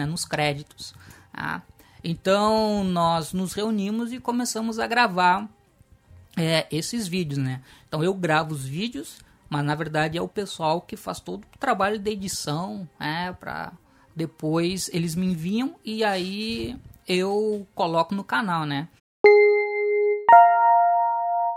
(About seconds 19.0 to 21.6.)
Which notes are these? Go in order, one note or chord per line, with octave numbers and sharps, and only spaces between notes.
G#4 C7
F5 A#5